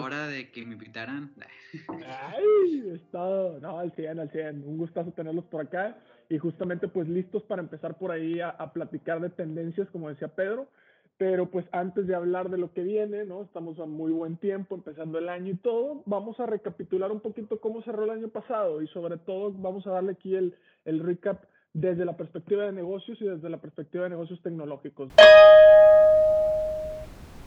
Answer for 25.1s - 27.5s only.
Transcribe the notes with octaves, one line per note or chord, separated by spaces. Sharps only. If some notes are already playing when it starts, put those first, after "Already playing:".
D#5 G#5 D#6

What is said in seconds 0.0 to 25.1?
hora de que me invitaran. Ay, está, no, al 100, al 100. Un gustazo tenerlos por acá y justamente pues listos para empezar por ahí a, a, platicar de tendencias, como decía Pedro. Pero pues antes de hablar de lo que viene, ¿no? Estamos a muy buen tiempo, empezando el año y todo. Vamos a recapitular un poquito cómo cerró el año pasado y sobre todo vamos a darle aquí el, el recap desde la perspectiva de negocios y desde la perspectiva de negocios tecnológicos,